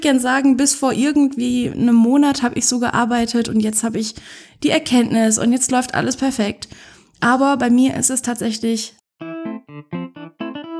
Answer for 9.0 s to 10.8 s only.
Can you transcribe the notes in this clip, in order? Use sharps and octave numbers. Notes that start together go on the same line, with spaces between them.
E3 E4
A3 C4
D3
F3 C4
E3 D4
A3 C4 E4
D4
E4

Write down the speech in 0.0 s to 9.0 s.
gern sagen, bis vor irgendwie einem Monat habe ich so gearbeitet und jetzt habe ich die Erkenntnis und jetzt läuft alles perfekt. Aber bei mir ist es tatsächlich